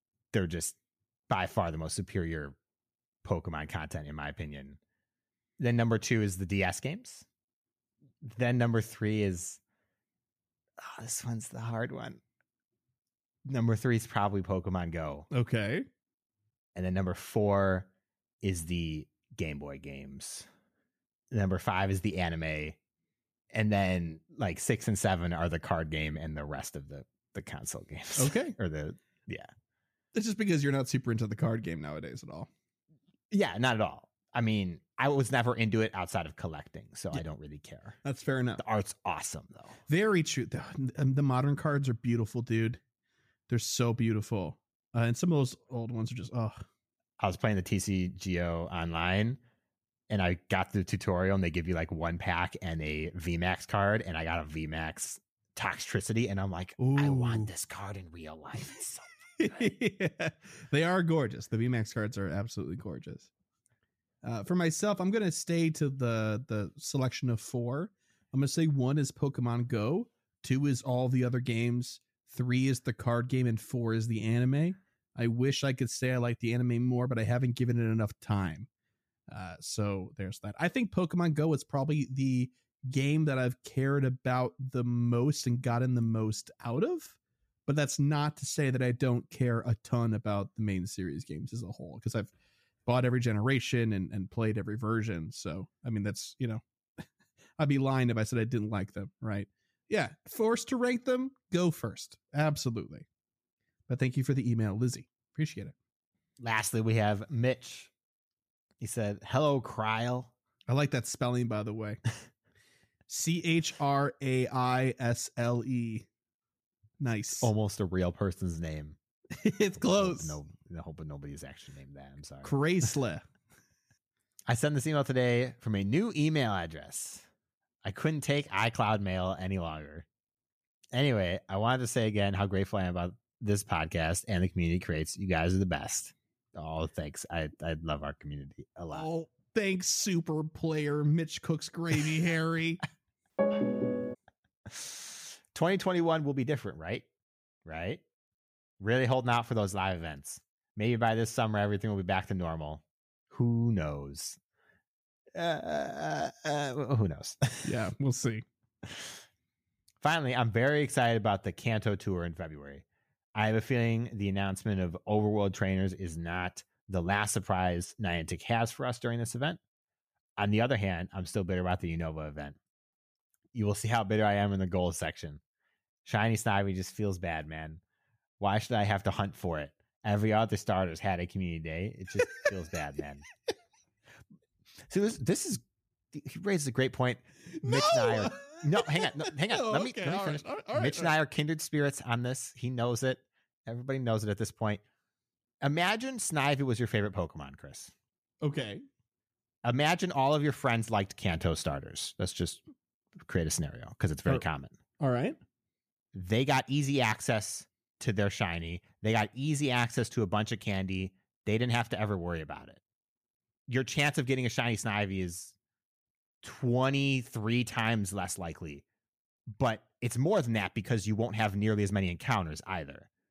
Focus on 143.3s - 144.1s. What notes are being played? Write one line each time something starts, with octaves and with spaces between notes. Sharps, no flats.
G#3 C#5
B2
B2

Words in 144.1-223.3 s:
2021 will be different, right? Right? Really holding out for those live events. Maybe by this summer, everything will be back to normal. Who knows? Uh, uh, uh, who knows? yeah, we'll see. Finally, I'm very excited about the Kanto tour in February. I have a feeling the announcement of Overworld trainers is not the last surprise Niantic has for us during this event. On the other hand, I'm still bitter about the Unova event. You will see how bitter I am in the goals section. Shiny Snivy just feels bad, man. Why should I have to hunt for it? Every other starter's had a community day. It just feels bad, man. So this this is he raises a great point. Mitch no! and I are no, hang on, no, hang on. Oh, let me, okay, let me finish. right, right, Mitch all and I are kindred spirits on this. He knows it. Everybody knows it at this point. Imagine Snivy was your favorite Pokemon, Chris. Okay. Imagine all of your friends liked Kanto starters. Let's just create a scenario because it's very Oh. common. All right. They got easy access to their shiny. They got easy access to a bunch of candy. They didn't have to ever worry about it. Your chance of getting a shiny Snivy is 23 times less likely. But it's more than that because you won't have nearly as many encounters either,